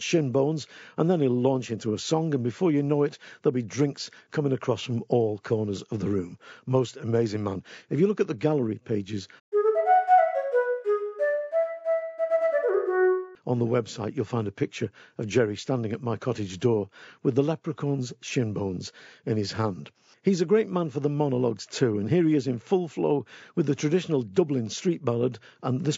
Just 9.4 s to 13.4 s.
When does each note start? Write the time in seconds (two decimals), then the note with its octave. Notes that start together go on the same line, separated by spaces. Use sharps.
9.53 G#4
9.64 A4
9.75 E5
9.85 F#5
10.08 F#5
10.18 E5
10.35 C#5
10.52 B4
10.86 G#4
11.19 D5
11.52 E5
11.85 E5
12.19 E5
12.30 E5
12.41 E5
12.52 D5
12.63 B4
12.69 F#4
12.74 G#4
12.86 F#4